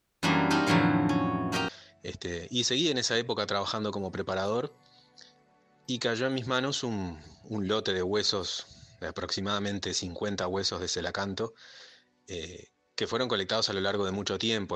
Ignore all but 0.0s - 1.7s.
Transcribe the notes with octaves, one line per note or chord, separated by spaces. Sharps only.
F#2 E3 F#3 G3 A#3 D4
C4 D4 D#4 G4 A#4
F2 A2 D3 E3 F#3 F5
C#4
A#3 G4 A#4 D#5 G5 A#5